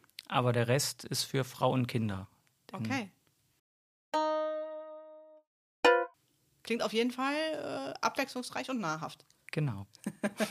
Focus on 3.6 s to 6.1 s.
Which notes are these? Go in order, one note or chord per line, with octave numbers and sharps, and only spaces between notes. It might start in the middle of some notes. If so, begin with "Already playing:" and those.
D#4
F4 B4 C5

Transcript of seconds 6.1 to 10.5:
Klingt auf jeden Fall äh, abwechslungsreich und nahrhaft. Genau.